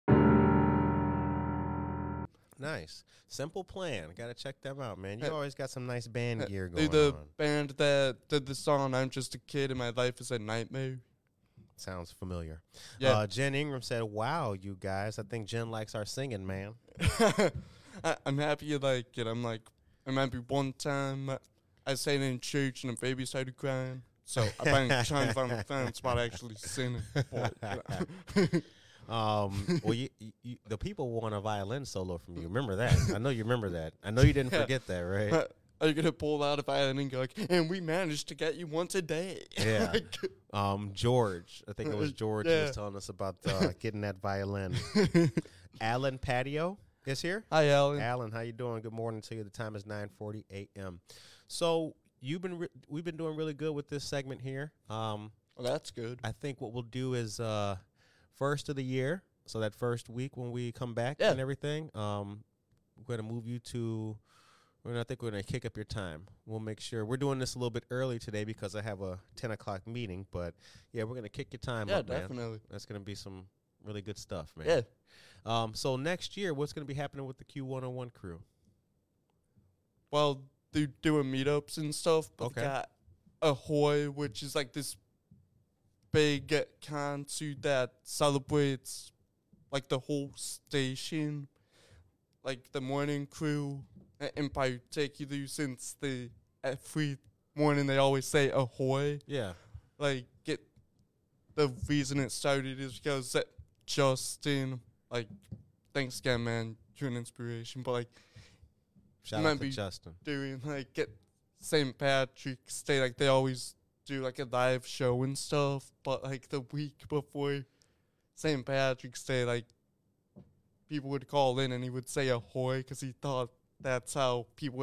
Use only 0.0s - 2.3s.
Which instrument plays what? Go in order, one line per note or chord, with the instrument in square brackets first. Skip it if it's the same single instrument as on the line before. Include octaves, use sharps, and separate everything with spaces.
[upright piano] E1 D2 D3 G3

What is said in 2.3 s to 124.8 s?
Nice. Simple plan. Got to check them out, man. You always got some nice band gear They're going the on. band that did the song "I'm Just a Kid and My Life Is a Nightmare." Sounds familiar. Yeah, Uh, Jen Ingram said, "Wow, you guys! I think Jen likes our singing, man." I, I'm happy you like it. I'm like, I remember one time uh, I sang in church and a baby started crying. So I've been trying to find a fan spot actually singing. But, uh, Um, well, you, you, the people want a violin solo from you. Remember that? I know you remember that. I know you didn't Yeah. forget that, right? uh, are you gonna pull out a violin and go like, and we managed to get you one today? Yeah. um, George, I think it was George yeah. who was telling us about uh, getting that violin. Alan Patio is here. Hi, Alan. Alan, how you doing? Good morning to you. The time is nine forty a.m. So you've been re- we've been doing really good with this segment here. Um, well, that's good. I think what we'll do is uh, first of the year. So that first week when we come back yeah. and everything, um, we're gonna move you to we're gonna, I think we're gonna kick up your time. We'll make sure we're doing this a little bit early today because I have a ten o'clock meeting. But yeah, we're gonna kick your time yeah, up, definitely. Man. That's gonna be some really good stuff, man. Yeah. Um. So next year, what's gonna be happening with the Q one hundred one crew? Well, they're doing meetups and stuff. But okay. got Ahoy, which is like this big concert that celebrates like the whole station, like the morning crew in particular, since the every morning they always say ahoy. Yeah. Like get the reason it started is because that Justin, like, thanks again, man, you're an inspiration. But like, shout out to Justin doing like get St. Patrick's Day, like they always do like a live show and stuff. But like the week before St. Patrick's Day, like people would call in and he would say ahoy because he thought that's how people